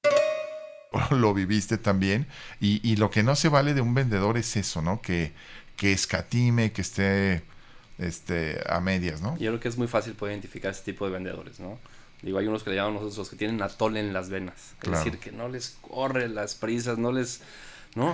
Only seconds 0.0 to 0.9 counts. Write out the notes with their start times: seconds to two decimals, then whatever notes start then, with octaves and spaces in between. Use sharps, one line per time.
0.04 D4
0.10 C#4
0.17 D#5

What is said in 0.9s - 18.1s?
lo, viviste también, y, y, lo que no se vale de un vendedor es eso, ¿no? Que, que escatime, que esté este, a medias, ¿no? Yo creo que es muy fácil poder identificar ese tipo de vendedores, ¿no? Digo, hay unos que le llamamos nosotros los que tienen atole en las venas, es decir, que no les corre las prisas, no les ¿no?